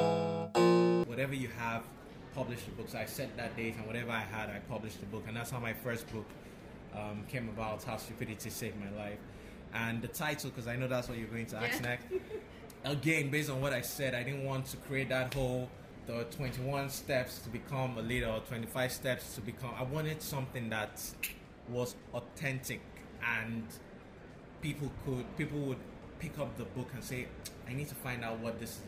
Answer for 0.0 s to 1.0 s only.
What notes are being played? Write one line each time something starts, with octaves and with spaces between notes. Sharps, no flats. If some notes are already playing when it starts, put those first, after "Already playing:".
Already playing: G#2 E3
A#2 F3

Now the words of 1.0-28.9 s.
whatever you have, publish the book. So I set that date, and whatever I had, I published the book, and that's how my first book um, came about how stupidity saved my life. And the title, because I know that's what you're going to ask Yeah. next. Again, based on what I said, I didn't want to create that whole the 21 steps to become a leader or 25 steps to become. I wanted something that was authentic and people could people would pick up the book and say, I need to find out what this is